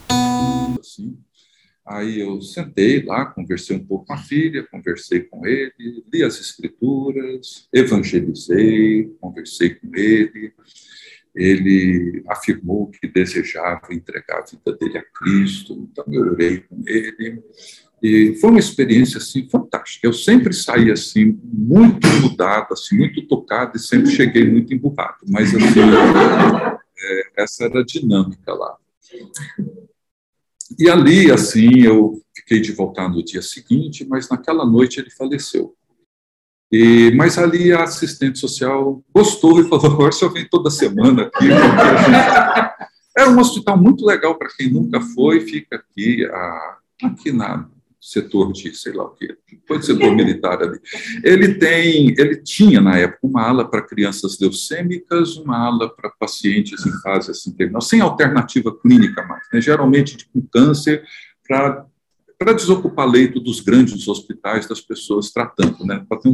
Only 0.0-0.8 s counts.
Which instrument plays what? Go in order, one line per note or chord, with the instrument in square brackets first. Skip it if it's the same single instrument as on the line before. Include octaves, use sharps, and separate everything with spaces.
[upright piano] B2 [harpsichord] B3
[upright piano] C2